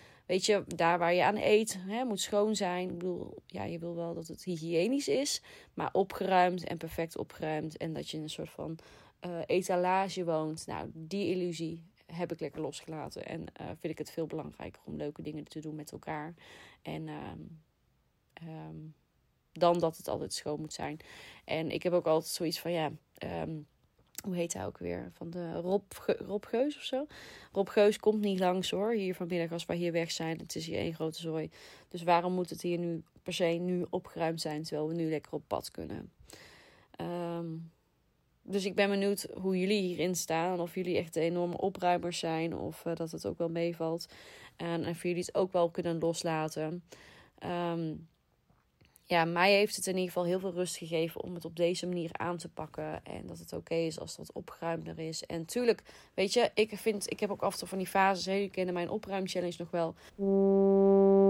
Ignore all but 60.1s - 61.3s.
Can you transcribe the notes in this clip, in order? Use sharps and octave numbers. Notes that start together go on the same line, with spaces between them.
G3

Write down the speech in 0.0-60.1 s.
weet je, daar waar je aan eet, hè, moet schoon zijn. Ik bedoel, ja, je wil wel dat het hygiënisch is, maar opgeruimd en perfect opgeruimd. En dat je in een soort van uh, etalage woont. Nou, die illusie heb ik lekker losgelaten. En uh, vind ik het veel belangrijker om leuke dingen te doen met elkaar. En um, um, dan dat het altijd schoon moet zijn. En ik heb ook altijd zoiets van ja. Um, hoe heet hij ook weer? Van de Rob, Rob Geus of zo. Rob Geus komt niet langs hoor. Hier vanmiddag als wij hier weg zijn. Het is hier één grote zooi. Dus waarom moet het hier nu per se nu opgeruimd zijn. Terwijl we nu lekker op pad kunnen. Um, dus ik ben benieuwd hoe jullie hierin staan. Of jullie echt enorme opruimers zijn. Of uh, dat het ook wel meevalt. En, voor jullie het ook wel kunnen loslaten. Um, ja, mij heeft het in ieder geval heel veel rust gegeven om het op deze manier aan te pakken. En dat het oké is als dat opgeruimder is. En tuurlijk, weet je, ik vind, ik heb ook af en toe van die fases, je kende mijn opruimchallenge nog wel,